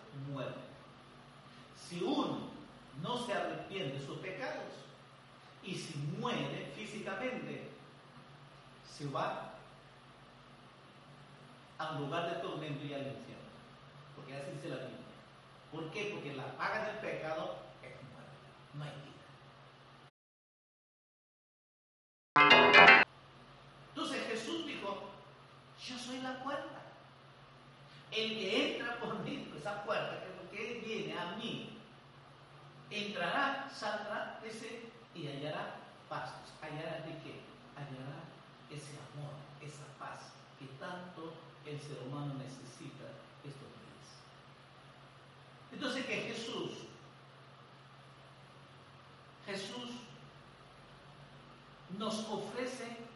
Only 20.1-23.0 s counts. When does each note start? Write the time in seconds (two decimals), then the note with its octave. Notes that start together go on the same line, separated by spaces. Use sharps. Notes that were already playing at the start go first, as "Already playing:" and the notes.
22.36 D3 G#4 C5
22.50 A1 E2 B2 G#4 F5 A#5
22.74 F2 G3 A3 G#4 D5
22.87 A3 B3 F#4 G4 C5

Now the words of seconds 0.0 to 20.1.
muerte. Si uno no se arrepiente de sus pecados y si muere físicamente, se va a un lugar de tormento y al infierno. Porque así dice la Biblia. ¿Por qué? Porque la paga del pecado es muerte, no hay vida.